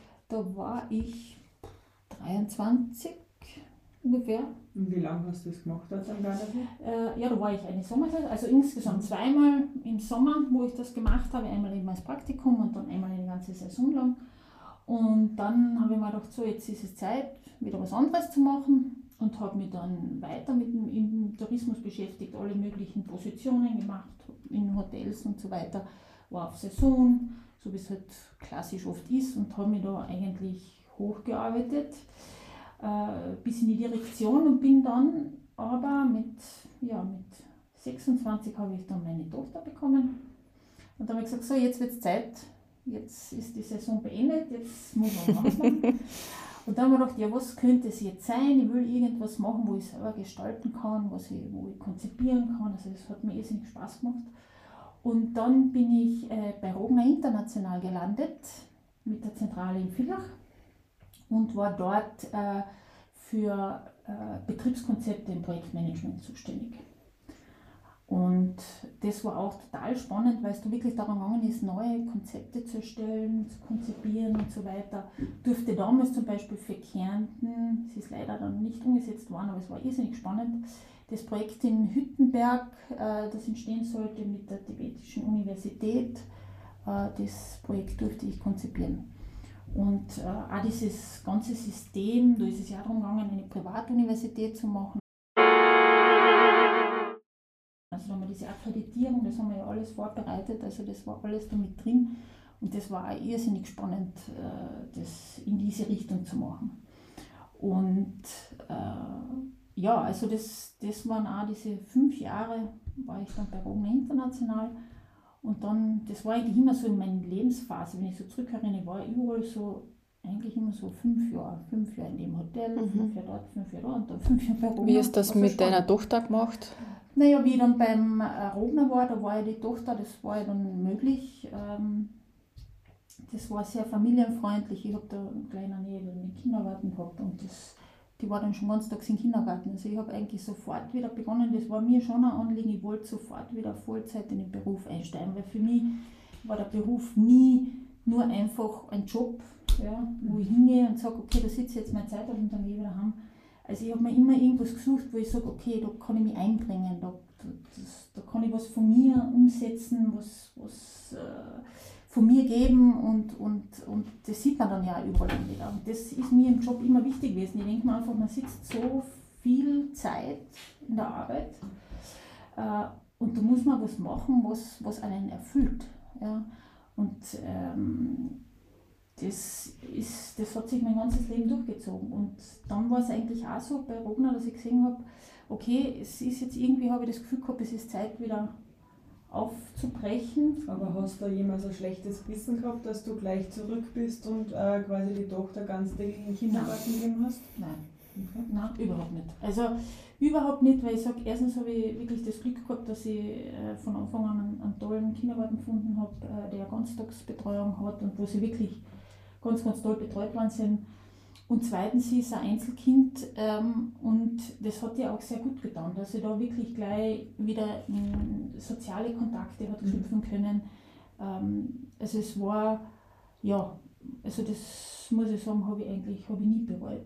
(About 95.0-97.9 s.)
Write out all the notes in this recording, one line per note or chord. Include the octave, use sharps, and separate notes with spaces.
G#3 A#3 F4 F#4 G#4 A4